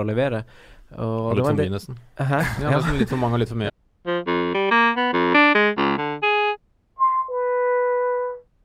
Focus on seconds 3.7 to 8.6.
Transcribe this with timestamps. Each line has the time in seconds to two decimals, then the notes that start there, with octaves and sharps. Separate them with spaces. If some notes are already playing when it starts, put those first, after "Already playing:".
4.06 F3
4.26 F2
4.54 G3
4.71 A#3
4.97 B3
5.13 F2
5.34 D4
5.55 G#3
5.77 C#2
5.98 D3
6.23 G#4
6.98 C6
7.29 B4